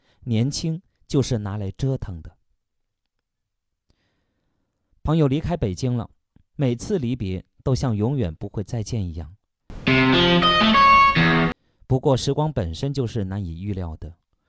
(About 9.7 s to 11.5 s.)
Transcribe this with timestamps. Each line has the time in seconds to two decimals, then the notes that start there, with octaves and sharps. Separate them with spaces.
9.88 C3
10.13 F3
10.43 D#5
10.61 A3
10.74 C#5
11.16 E2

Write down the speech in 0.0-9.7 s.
年轻就是拿来折腾的。朋友离开北京了，每次离别都像永远不会再见一样。